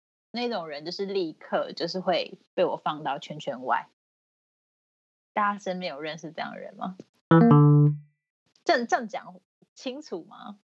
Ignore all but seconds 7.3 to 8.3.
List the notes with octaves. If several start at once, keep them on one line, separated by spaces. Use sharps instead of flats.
E3
A#3
D3